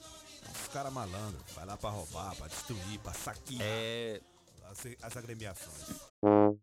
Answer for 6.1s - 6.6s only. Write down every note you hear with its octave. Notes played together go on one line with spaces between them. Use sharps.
G#2